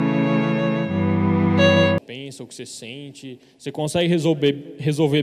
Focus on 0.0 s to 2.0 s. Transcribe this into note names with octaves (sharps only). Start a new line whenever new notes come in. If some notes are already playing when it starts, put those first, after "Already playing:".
Already playing: C#3 E3 A3 C#4 C#5
G2 E3 G3 B3
C#5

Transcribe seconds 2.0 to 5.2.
pensa, o que você sente, você consegue resolver, resolver